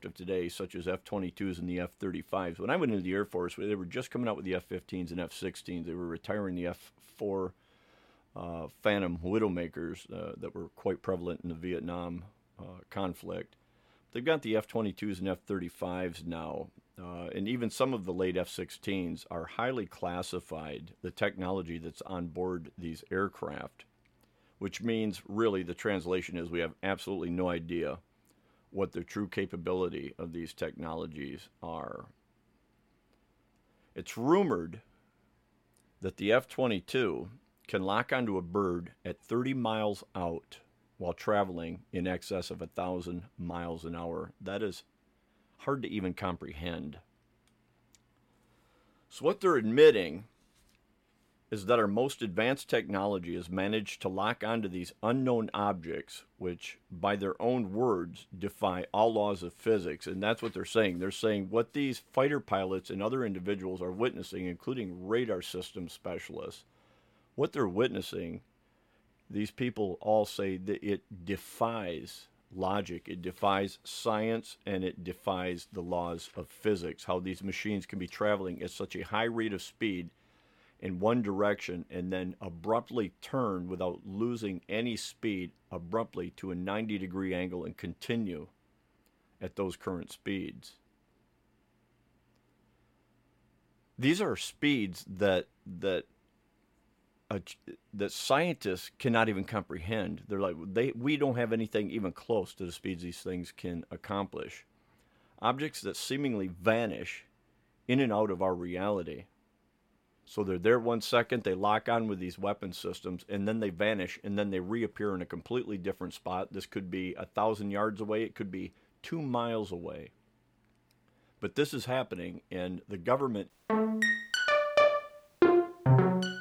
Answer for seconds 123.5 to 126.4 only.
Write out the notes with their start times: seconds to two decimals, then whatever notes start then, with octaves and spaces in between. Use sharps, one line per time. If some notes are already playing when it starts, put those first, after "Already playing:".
123.70 A3
124.02 A#6
124.34 F#6
124.48 D5
124.77 D5
125.42 F4
125.86 C3
125.99 F#3
126.22 F#6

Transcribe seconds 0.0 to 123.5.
of today, such as F 22s and the F 35s. When I went into the Air Force, they were just coming out with the F 15s and F 16s. They were retiring the F 4 uh, phantom widowmakers uh, that were quite prevalent in the Vietnam uh, conflict. They've got the F 22s and F 35s now, uh, and even some of the late F 16s are highly classified, the technology that's on board these aircraft, which means really the translation is we have absolutely no idea what the true capability of these technologies are. It's rumored that the F 22 can lock onto a bird at 30 miles out while traveling in excess of a thousand miles an hour. That is hard to even comprehend. So, what they're admitting is that our most advanced technology has managed to lock onto these unknown objects, which, by their own words, defy all laws of physics. And that's what they're saying. They're saying what these fighter pilots and other individuals are witnessing, including radar system specialists, what they're witnessing, these people all say that it defies logic, it defies science, and it defies the laws of physics. How these machines can be traveling at such a high rate of speed in one direction and then abruptly turn without losing any speed abruptly to a 90 degree angle and continue at those current speeds. These are speeds that that a, that scientists cannot even comprehend. They're like they we don't have anything even close to the speeds these things can accomplish. Objects that seemingly vanish in and out of our reality. So they're there one second, they lock on with these weapon systems, and then they vanish, and then they reappear in a completely different spot. This could be a thousand yards away, it could be two miles away. But this is happening, and the government